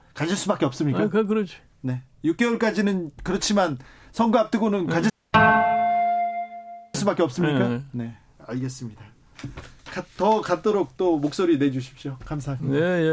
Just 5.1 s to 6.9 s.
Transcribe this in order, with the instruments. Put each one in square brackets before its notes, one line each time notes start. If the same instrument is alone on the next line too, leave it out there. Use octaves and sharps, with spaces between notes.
[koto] A3 [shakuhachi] F5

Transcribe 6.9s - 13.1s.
수밖에 없습니까? 네. 네. 알겠습니다. 가, 더 갖도록 또 목소리 내주십시오. 감사합니다. 네,